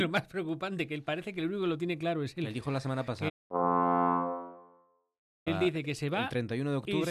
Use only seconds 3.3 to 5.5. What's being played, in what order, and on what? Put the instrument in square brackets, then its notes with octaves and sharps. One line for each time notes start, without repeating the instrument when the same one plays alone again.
[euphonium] F2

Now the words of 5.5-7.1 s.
Que él dice que se va El 31 de octubre.